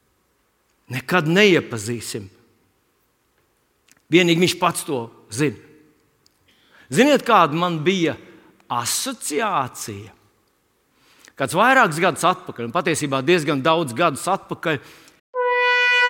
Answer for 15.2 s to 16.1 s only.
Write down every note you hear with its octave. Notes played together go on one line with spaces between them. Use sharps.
B4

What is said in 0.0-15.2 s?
Nekad neiepazīsim. Vienīgi viņš pats to zina. Ziniet, kāda man bija asociācija? Kāds vairākus gadus atpakaļ, un patiesībā diezgan daudz gadus atpakaļ,